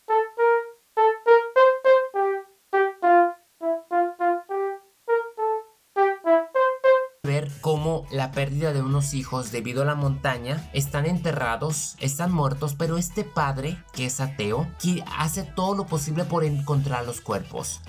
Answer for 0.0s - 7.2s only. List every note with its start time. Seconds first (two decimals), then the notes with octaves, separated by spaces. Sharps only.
0.09 A4
0.39 A#4
0.97 A4
1.27 A#4
1.56 C5
1.85 C5
2.14 G4
2.73 G4
3.03 F4
3.62 E4
3.91 F4
4.20 F4
4.50 G4
5.08 A#4
5.38 A4
5.97 G4
6.26 E4
6.55 C5
6.84 C5